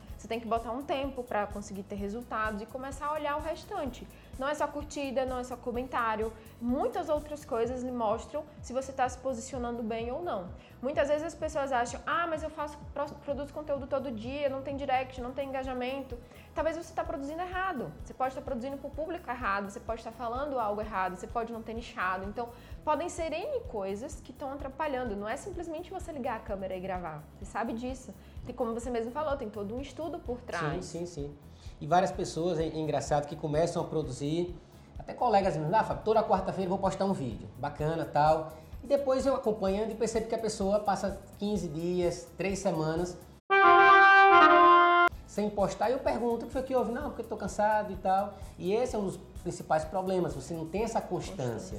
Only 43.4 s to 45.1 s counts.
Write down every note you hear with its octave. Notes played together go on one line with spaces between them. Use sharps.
G4
F4
G4
G4
F4
D#4
F4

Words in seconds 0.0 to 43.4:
Você tem que botar um tempo para conseguir ter resultados e começar a olhar o restante. Não é só curtida, não é só comentário. Muitas outras coisas lhe mostram se você está se posicionando bem ou não. Muitas vezes as pessoas acham, ah, mas eu faço, produzo conteúdo todo dia, não tem direct, não tem engajamento. Talvez você está produzindo errado. Você pode estar tá produzindo para o público errado, você pode estar tá falando algo errado, você pode não ter nichado. Então, podem ser N coisas que estão atrapalhando. Não é simplesmente você ligar a câmera e gravar. Você sabe disso. E como você mesmo falou, tem todo um estudo por trás. Sim, sim, sim. E várias pessoas, é engraçado, que começam a produzir, até colegas, ah, Fábio, toda quarta-feira vou postar um vídeo, bacana tal. E depois eu acompanhando e percebo que a pessoa passa 15 dias, 3 semanas